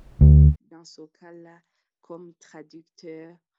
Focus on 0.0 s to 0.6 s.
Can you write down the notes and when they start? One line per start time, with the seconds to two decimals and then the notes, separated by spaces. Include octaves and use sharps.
0.21 D2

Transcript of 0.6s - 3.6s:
Dans ce cas-là, comme traducteur,